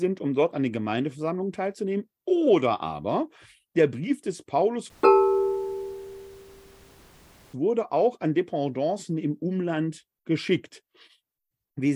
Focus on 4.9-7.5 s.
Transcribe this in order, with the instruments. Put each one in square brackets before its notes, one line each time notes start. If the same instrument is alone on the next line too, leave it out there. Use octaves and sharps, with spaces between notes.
[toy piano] G4 A#4 A5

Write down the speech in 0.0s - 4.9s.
sind, um dort an den Gemeindeversammlungen teilzunehmen, oder aber der Brief des Paulus